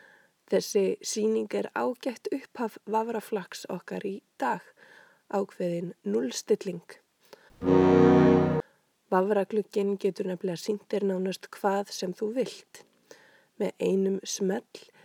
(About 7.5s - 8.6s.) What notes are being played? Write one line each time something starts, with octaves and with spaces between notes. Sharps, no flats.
F#2 D#3 B3